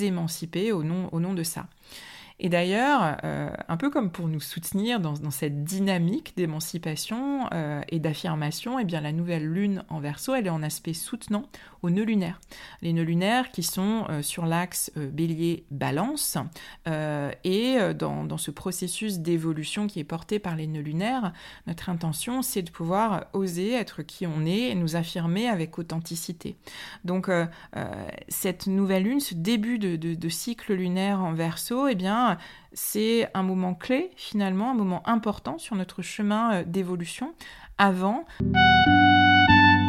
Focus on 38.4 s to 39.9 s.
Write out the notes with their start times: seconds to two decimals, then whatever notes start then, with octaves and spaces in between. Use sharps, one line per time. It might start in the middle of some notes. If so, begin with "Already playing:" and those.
Already playing: E2 B2 G3
38.55 F#5
38.86 G2 F#3 B3 D4 F#5
39.48 G2 F#3 B3 D4 A5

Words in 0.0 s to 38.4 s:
émanciper au nom de ça. Et d'ailleurs, euh, un peu comme pour nous soutenir dans, cette dynamique d'émancipation euh, et d'affirmation, eh bien la nouvelle lune en verso, elle est en aspect soutenant aux nœuds lunaires. Les nœuds lunaires qui sont euh, sur l'axe bélier-balance. et dans, ce processus d'évolution qui est porté par les nœuds lunaires, notre intention, c'est de pouvoir oser être qui on est et nous affirmer avec authenticité. Donc cette nouvelle lune, ce début de cycle lunaire en verso, eh bien, c'est un moment clé, finalement, un moment important sur notre chemin euh, d'évolution avant